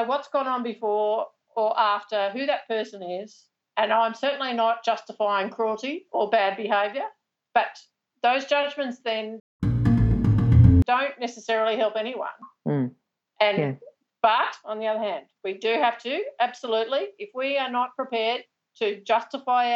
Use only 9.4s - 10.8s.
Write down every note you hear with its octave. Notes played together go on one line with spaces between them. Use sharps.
A#1
A#3
A1
G#3
A1
A#2
E2
F2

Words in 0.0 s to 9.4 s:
what's gone on before or after, who that person is. And I'm certainly not justifying cruelty or bad behaviour, but those judgments then